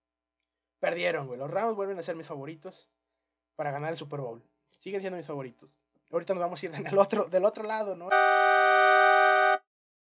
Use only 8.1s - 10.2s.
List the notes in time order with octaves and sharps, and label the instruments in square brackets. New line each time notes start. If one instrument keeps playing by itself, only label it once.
[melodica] G4 D#5 F#5 G5